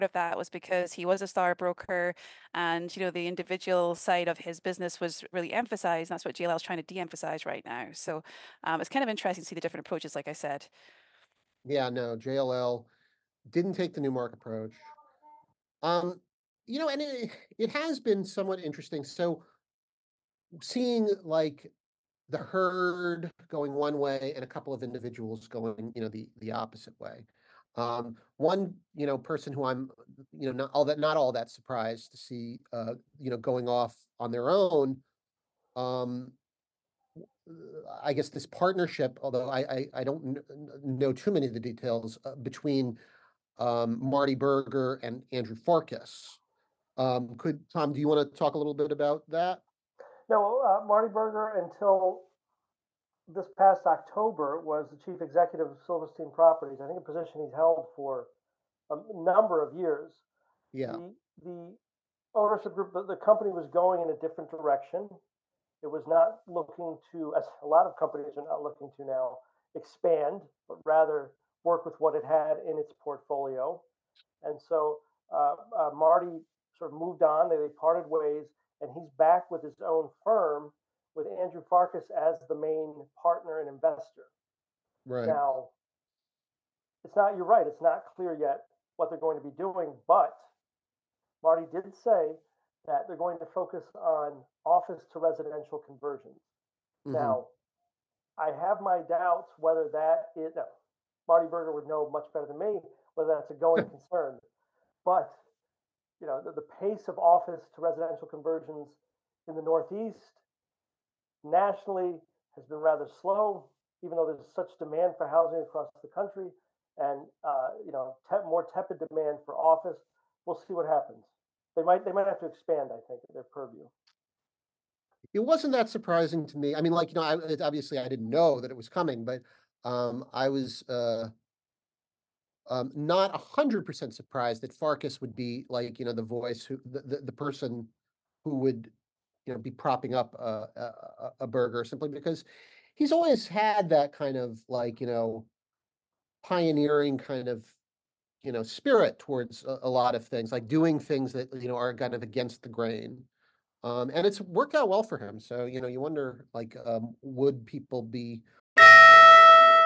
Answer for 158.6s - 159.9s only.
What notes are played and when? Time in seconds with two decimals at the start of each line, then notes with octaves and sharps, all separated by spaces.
158.78 E5 A#6